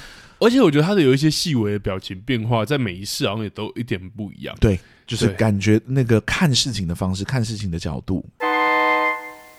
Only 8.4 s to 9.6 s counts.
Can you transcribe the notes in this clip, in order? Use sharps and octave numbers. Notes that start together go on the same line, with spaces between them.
D#4 B4 D#5 F#5 A5 C6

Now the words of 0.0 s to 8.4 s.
而且我觉得他的有一些细微的表情变化，在每一世好像也都一点不一样。对，就是感觉那个看事情的方式，看事情的角度。